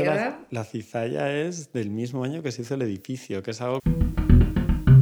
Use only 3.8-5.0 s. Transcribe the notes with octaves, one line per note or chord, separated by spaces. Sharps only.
E3
D#4
D#4
E1
D#4
F3
D#4
C3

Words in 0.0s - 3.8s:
la, la, cizalla es del mismo año que se hizo el edificio, que es algo